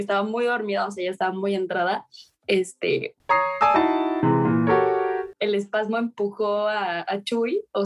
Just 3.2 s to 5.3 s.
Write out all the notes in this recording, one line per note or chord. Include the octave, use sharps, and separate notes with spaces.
C#5 A#5 D#6 C7
D5 G#5 A5 D#6 E6
D#4 E4 F#4 A5
C3 E3 G#3
A#2 E3
F#4 G4 A4 A#4 C#5